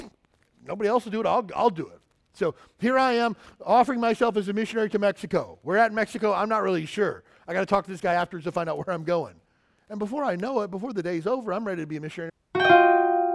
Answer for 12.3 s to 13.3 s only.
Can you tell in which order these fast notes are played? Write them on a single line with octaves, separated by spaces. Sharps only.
F#4 G5 D#5 F4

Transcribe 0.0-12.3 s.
nobody else will do it, I'll, I'll do it. So here I am offering myself as a missionary to Mexico. We're at Mexico, I'm not really sure. I got to talk to this guy afterwards to find out where I'm going. And before I know it, before the day's over, I'm ready to be a missionary